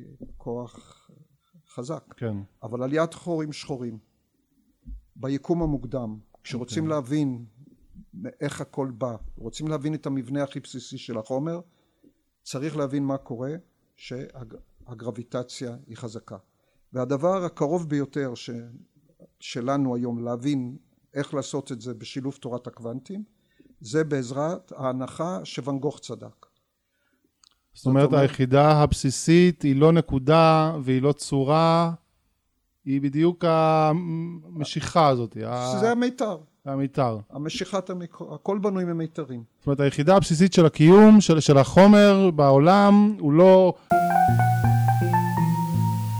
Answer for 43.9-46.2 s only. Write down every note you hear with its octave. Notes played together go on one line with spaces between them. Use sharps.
F3 F5
G5
F#5
A#2
F#5
A#2 G5
G5
F3
A5
E3 A#5
A2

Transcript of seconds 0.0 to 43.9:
כוח חזק. כן. אבל עליית חורים שחורים, ביקום המוקדם, כשרוצים okay. אוקיי. להבין איך הכל בא, רוצים להבין את המבנה הכי בסיסי של החומר, צריך להבין מה קורה שהגרביטציה היא חזקה. והדבר הקרוב ביותר ש, שלנו היום להבין איך לעשות את זה בשילוב תורת הקוונטים, זה בעזרת ההנחה שוואן גוך צדק. זאת אומרת, אומרת, היחידה הבסיסית היא לא נקודה והיא לא צורה, היא בדיוק המשיכה הזאת. זה המיתר. המיתר. המשיכת המיקרו, הכל בנוי ממיתרים. זאת אומרת, היחידה הבסיסית של הקיום, של, של החומר בעולם, הוא לא